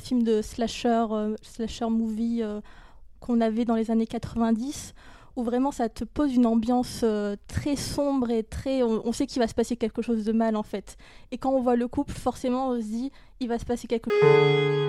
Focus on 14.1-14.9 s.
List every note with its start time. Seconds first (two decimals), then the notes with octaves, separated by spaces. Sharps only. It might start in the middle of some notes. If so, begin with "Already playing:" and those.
Already playing: G#4
14.22 D3